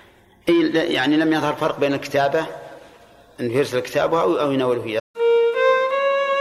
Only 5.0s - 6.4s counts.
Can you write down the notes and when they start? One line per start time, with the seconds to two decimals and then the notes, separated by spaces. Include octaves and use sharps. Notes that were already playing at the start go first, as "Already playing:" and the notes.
5.17 A#4
5.57 C5
5.96 C#5